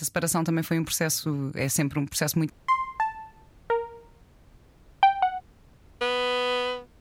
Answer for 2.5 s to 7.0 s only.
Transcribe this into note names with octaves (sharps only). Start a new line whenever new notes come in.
C6
A5
A#4
G5
F#5
B3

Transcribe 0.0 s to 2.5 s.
separação também foi um processo, é sempre um processo muito